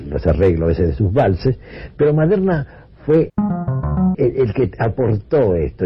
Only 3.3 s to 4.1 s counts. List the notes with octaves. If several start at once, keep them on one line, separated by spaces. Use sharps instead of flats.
G#3
F3
C3
D2
F#3